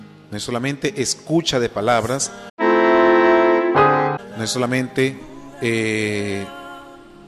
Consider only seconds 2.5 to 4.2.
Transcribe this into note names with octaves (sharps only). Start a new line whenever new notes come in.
A3 C4 E4 F4 A#5
D3 C4 G4 G#4 C5 D#6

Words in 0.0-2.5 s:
No es solamente escucha de palabras,